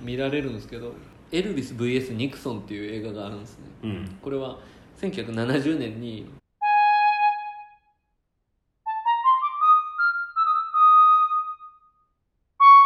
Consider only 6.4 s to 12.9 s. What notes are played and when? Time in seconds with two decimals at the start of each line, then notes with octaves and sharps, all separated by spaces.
6.61 G#5
8.86 A5
9.05 A#5
9.24 C6
9.41 D6
9.60 D#6
9.98 F6
10.36 E6
10.45 D#6
10.54 E6
10.73 D#6
12.60 C#6